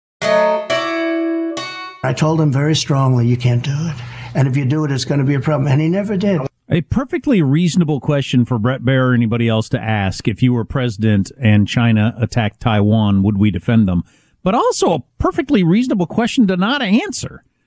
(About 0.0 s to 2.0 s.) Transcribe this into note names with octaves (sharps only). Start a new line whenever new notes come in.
F#3 A3 D#5
E4 F#4 D5
F#4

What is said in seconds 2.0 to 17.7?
I told him very strongly, you can't do it. And if you do it, it's going to be a problem. And he never did. A perfectly reasonable question for Bret Baier or anybody else to ask. If you were president and China attacked Taiwan, would we defend them? But also a perfectly reasonable question to not answer.